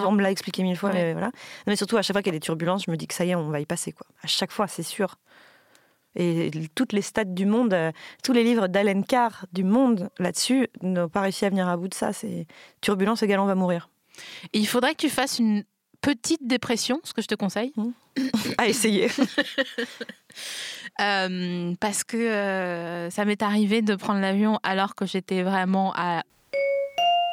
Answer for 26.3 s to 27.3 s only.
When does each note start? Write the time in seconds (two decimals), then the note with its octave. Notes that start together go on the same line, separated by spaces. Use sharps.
26.53 C#5
26.98 F5